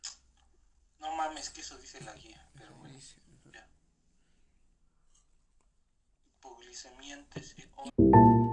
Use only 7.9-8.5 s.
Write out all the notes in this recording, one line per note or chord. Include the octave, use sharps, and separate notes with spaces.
C2
A#2 A5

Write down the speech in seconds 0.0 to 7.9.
No mames, que eso dice la guía. Pero o normoglicemiantes.